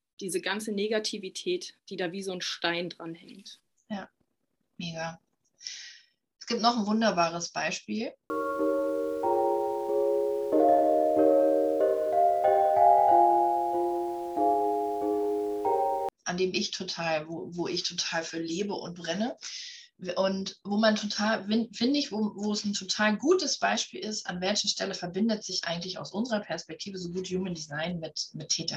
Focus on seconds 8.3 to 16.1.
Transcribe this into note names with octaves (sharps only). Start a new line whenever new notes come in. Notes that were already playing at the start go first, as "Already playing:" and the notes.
Already playing: D#4 G4 A#4 C#5 C#6 F6
D#4 G4 A#4 C#5
F4 G#4 C#5 G5 A#5
F4 G#4 C#5
D#4 G4 A#4 C#5 D#5
F5
D#5
D#4 G4 A#4 C#5
G4 C5 D#5
F5
G4 C5 D#5 G5
F5 G#5
G5
F4 C5 F5 G#5
F4 C5
D#4 G#4 C5 F5 G#5
D#4 G#4 C5
G4 A#4 C#5 G5 A#5